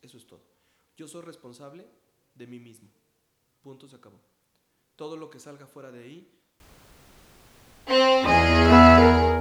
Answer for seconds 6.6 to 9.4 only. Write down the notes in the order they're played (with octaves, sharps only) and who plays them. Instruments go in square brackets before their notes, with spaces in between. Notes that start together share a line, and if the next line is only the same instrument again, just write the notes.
[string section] C4
[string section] E2 G#4 [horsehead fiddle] D#5
[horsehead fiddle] B3 E5
A#4